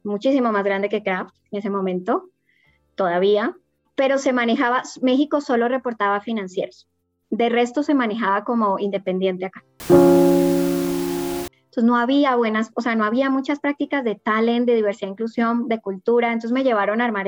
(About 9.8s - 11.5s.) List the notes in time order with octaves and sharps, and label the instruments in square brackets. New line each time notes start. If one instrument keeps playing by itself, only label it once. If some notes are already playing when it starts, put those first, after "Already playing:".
[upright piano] F3 C#4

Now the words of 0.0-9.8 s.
muchísimo más grande que Kraft en ese momento, todavía, pero se manejaba, México solo reportaba financieros, de resto se manejaba como independiente acá.